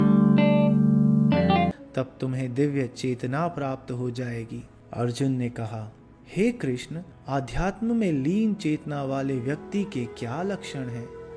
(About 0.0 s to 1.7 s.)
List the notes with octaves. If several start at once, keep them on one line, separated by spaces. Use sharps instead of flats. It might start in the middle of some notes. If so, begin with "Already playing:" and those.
Already playing: D2 D3 G3
D4
F2 D3 G3 D4
G4
F4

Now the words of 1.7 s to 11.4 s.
तब तुम्हें दिव्य चेतना प्राप्त हो जाएगी। अर्जुन ने कहा, हे कृष्ण, आध्यात्म में लीन चेतना वाले व्यक्ति के क्या लक्षण हैं?